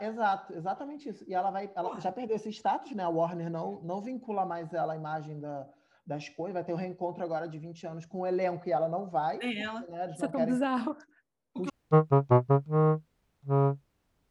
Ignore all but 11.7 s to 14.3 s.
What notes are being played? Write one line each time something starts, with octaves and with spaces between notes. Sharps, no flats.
D#3
C#3
B2
C#3
D#3
C#3